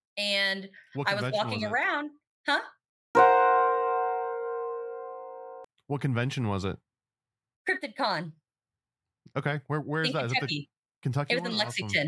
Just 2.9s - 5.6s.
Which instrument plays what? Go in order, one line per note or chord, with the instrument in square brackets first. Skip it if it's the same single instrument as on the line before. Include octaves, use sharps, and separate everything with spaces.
[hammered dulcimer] A#4 C5 F#5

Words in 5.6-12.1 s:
What convention was it? Cryptid Con. Okay, where where is that? Is it the Kentucky? It was in Lexington.